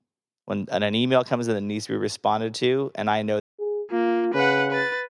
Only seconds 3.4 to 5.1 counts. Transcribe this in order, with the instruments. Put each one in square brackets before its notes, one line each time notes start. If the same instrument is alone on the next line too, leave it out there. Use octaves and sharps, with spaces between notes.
[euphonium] G#4
[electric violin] A#3 [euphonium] F4
[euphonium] C#3 [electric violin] B4 F#5
[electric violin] B4 A6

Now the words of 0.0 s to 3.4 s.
when an, an email comes in that needs to be responded to, and I know